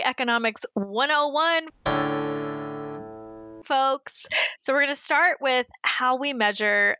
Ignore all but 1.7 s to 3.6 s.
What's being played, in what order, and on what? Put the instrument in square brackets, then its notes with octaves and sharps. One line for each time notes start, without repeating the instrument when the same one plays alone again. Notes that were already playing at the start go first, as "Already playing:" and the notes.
[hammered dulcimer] A2 [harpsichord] D3 C#4 G5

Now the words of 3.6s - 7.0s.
folks. So, we're going to start with how we measure